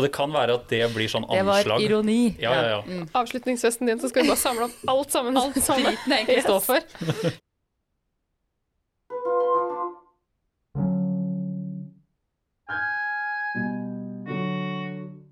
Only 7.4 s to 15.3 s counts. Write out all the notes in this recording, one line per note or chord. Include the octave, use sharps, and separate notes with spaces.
B4
F4
C6
F3
D4
D3 F3 F#3 C#4
G#5 F6 G6 G#6
B2 G3
D3 F#3 F#4